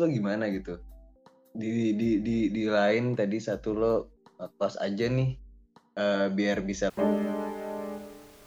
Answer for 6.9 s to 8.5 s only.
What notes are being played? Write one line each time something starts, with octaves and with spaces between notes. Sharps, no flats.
G3 G#3 D4 A4